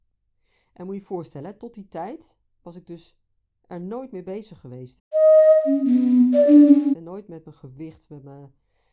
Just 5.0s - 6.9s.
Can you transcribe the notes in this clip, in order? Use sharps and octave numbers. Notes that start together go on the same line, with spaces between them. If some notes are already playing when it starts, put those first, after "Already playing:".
D#5
C#4
B3
D5
D4
C#4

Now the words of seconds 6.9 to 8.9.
En nooit met mijn gewicht, met mijn